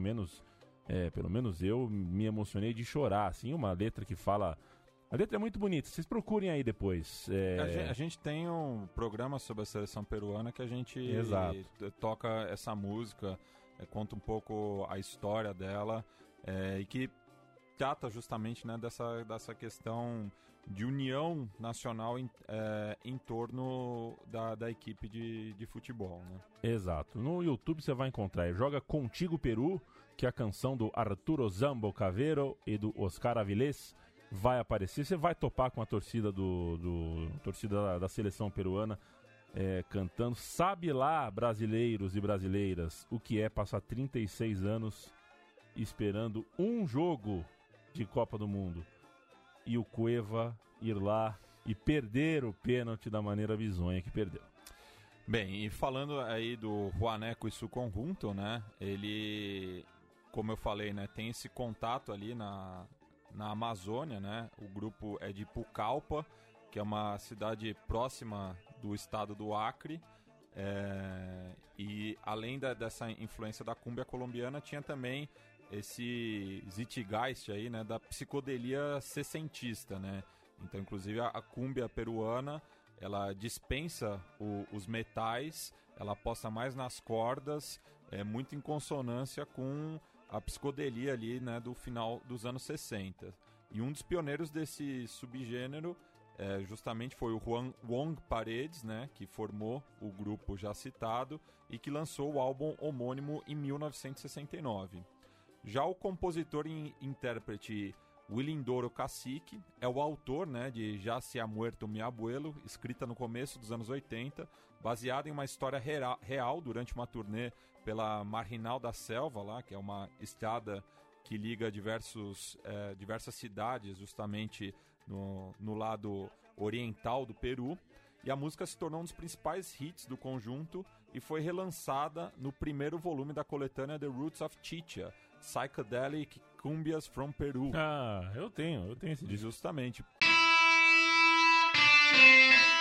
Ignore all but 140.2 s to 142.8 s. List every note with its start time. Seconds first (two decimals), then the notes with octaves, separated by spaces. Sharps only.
140.23 E4
141.75 D4
142.14 C4
142.52 E4